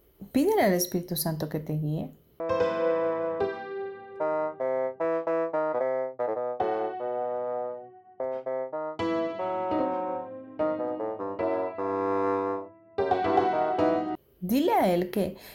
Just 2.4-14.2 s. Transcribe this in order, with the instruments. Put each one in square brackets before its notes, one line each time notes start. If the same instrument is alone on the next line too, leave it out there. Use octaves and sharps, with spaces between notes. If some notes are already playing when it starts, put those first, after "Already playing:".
Already playing: [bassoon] E3
[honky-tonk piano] C5
B4
G4
[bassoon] D#3
C3
E3
E3
D#3
B2
C3
B2
A2
B2
[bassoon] A2 [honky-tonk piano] F#4
[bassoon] B2
C3
C3
D#3
[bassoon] E3 [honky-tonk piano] E4
[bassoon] F#3
[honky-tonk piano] D#4
C4
[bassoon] D#3 [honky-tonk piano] D#4
[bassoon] B2
A2
G2
[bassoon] F#2 [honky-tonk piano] E4
[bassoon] G2
[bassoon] F#2 [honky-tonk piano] G4
[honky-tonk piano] F#4
[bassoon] G2 [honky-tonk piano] E4
[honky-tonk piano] F#4
[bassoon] D#3
[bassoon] E3 [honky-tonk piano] D#4